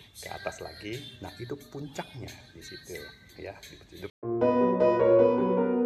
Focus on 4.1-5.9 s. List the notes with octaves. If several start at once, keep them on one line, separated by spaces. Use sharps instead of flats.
A#2
B3 B4 D#5
F#3
A#2 B4 D#5
A#2 A#4 C#5
B3 B4
F#3 B4
B3 A#4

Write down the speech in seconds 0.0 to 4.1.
ke atas lagi. Nah, itu puncaknya di situ. Ya, itu